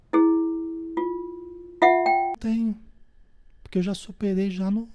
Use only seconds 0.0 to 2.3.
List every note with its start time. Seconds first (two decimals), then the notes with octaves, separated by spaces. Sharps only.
0.13 E4 G#4
0.97 F4
1.82 F4 E5 F#5
2.06 G5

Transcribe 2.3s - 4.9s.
tenho. Porque eu já superei já no,